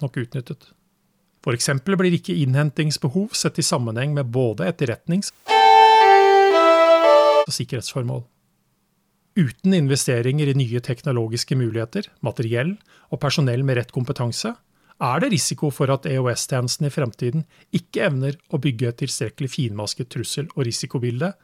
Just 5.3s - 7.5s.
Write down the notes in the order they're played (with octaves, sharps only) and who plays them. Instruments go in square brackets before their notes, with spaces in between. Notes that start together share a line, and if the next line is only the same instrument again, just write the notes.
[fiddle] A4 [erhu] G5
[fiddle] G4 [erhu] G5
[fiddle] E4 [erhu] E5
[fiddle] A4 [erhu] D5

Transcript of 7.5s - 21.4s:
og sikkerhetsformål. Uten investeringer i nye teknologiske muligheter, materiell og personell med rett kompetanse, er det risiko for at EOS-tjenesten i fremtiden ikke evner å bygge et tilstrekkelig finmasket trussel- og risikobilde